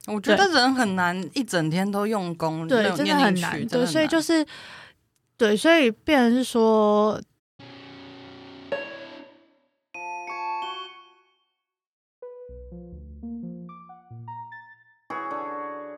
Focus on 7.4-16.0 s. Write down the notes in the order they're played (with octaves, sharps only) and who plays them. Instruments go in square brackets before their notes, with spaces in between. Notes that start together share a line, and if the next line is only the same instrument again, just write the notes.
[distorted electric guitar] B2 C#4
[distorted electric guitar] D4 E4 [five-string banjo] C#5
[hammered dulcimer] F3 [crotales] D#7
[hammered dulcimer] G#5 A5 [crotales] C#6 C#7
[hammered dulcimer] F#4 [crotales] G7
[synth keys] B4
B1
F3
D2
A#3
F3
D6
F#5
A#2
A#5
A6
[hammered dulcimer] E3 F#4 G#4 C#5
D3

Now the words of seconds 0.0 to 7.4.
我觉得人很难一整天都用功，对，真的很难，对，所以就是对，所以变成是说，